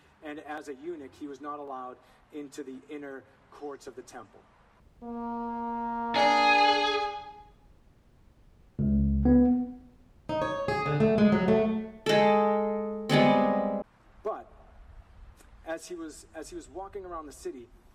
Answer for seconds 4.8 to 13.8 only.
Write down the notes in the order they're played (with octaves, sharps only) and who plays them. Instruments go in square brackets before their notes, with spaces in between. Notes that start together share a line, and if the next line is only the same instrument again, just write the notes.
[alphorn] A#3
[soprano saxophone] D4 [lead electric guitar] G#4 [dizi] G#5
[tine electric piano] C#2
B3
[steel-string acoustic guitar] D#4
C#5
G#4
D3
A3
G#3
F#3
A3
[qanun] G#3 A4
G3 G#3 B3 C4